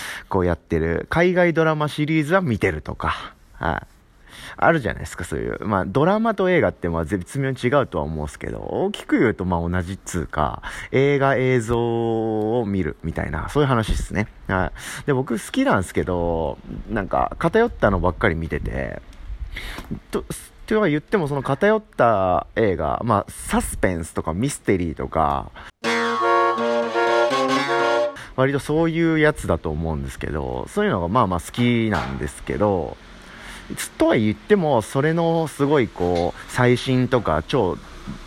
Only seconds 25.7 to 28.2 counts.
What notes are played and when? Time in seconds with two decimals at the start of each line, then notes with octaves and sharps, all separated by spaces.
25.84 A2 A#3
26.21 F4 A#4 C#5
26.57 A#2 A#3
26.82 A2
26.94 F4 A#4 C#5
27.07 A#2
27.30 C3 C4
27.48 C3
27.55 C#3
27.67 F4 A#4 C#5
27.79 A#2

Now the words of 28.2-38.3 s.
割とそういうやつだと思うんですけど、そういうのがまあまあ好きなんですけど、とは言っても、それのすごいこう、最新とか超